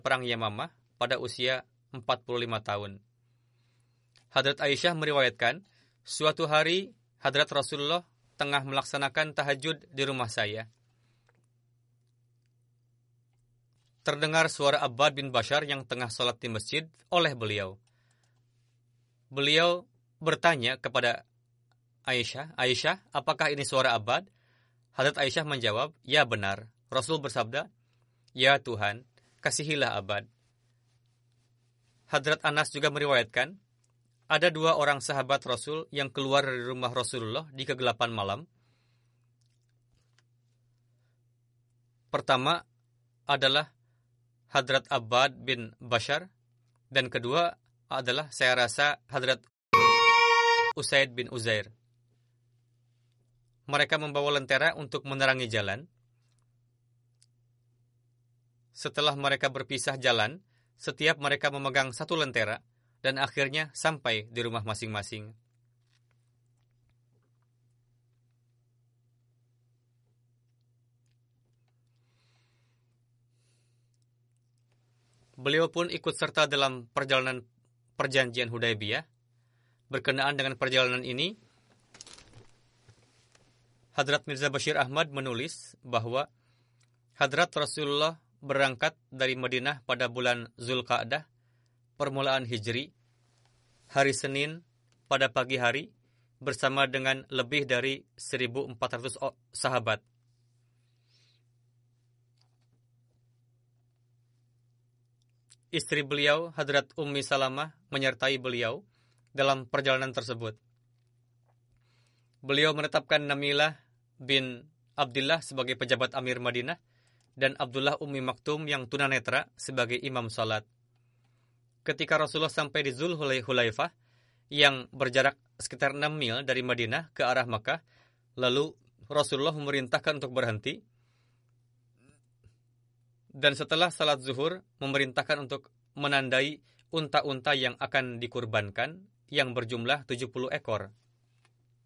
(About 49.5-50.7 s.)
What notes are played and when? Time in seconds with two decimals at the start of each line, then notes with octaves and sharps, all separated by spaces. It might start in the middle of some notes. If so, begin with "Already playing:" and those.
49.74 A#4 C#6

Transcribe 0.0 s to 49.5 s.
perang Yamamah pada usia 45 tahun. Hadrat Aisyah meriwayatkan, suatu hari Hadrat Rasulullah tengah melaksanakan tahajud di rumah saya. Terdengar suara Abbad bin Bashar yang tengah sholat di masjid oleh beliau. Beliau bertanya kepada Aisyah, Aisyah, apakah ini suara abad? Hadrat Aisyah menjawab, ya benar. Rasul bersabda, ya Tuhan, kasihilah abad. Hadrat Anas juga meriwayatkan, ada dua orang sahabat Rasul yang keluar dari rumah Rasulullah di kegelapan malam. Pertama adalah Hadrat Abbad bin Bashar, dan kedua adalah saya rasa Hadrat